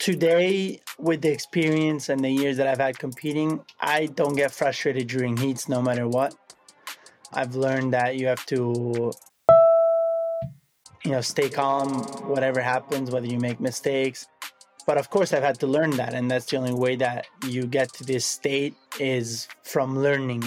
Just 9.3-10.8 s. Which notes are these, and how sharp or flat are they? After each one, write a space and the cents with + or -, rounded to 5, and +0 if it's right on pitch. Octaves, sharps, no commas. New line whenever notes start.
E5 +5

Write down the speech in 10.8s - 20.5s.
you know, stay calm whatever happens, whether you make mistakes. But of course, I've had to learn that. And that's the only way that you get to this state is from learning.